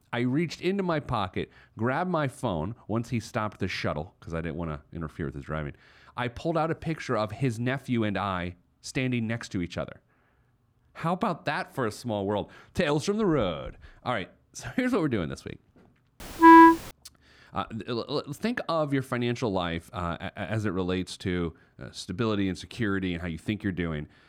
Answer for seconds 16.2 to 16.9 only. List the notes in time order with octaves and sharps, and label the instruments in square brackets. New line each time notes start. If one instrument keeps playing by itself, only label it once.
[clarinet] E4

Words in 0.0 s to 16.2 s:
I reached into my pocket, grabbed my phone once he stopped the shuttle because I didn't want to interfere with his driving. I pulled out a picture of his nephew and I standing next to each other. How about that for a small world? Tales from the road. All right, so here's what we're doing this week.